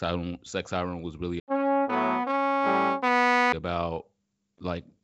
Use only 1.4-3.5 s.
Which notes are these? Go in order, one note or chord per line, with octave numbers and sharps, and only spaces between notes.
C#4
A2 F#3 A3 B3
C#4
A2 G3
B3